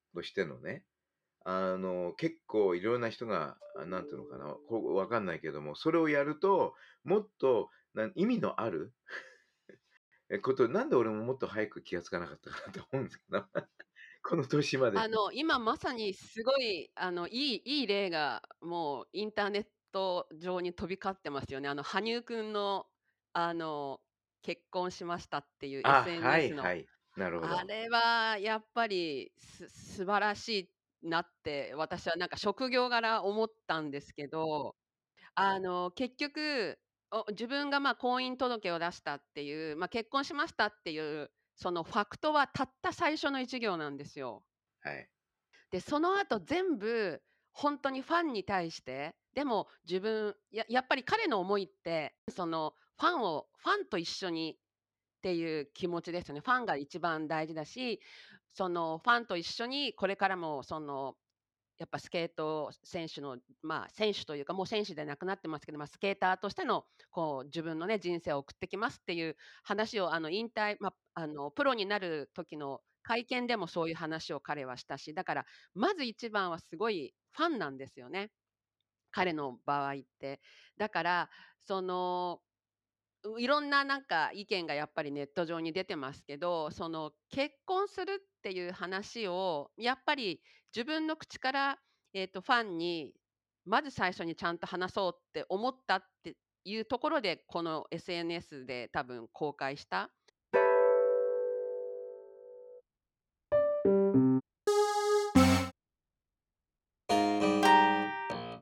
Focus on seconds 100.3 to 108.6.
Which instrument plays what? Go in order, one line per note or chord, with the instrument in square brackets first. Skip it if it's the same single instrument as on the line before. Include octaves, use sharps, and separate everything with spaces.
[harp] G4 A4 B4 C#5 E5 D#7
[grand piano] D5
G3
C3
[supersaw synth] G#4
F#2 C4 E6 C#7
[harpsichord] G#2 F4 A#4
G#2 G3
[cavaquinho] G4 A#5
[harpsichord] A#1